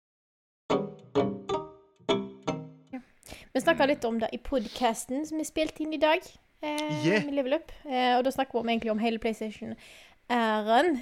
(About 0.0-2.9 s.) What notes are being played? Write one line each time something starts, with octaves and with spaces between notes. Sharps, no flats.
D#3 G3 G#3 B3 C#4
C2 G2 C#3
D#4 G4
C2 C3 E4 C#6 D6
D#3 C4 C6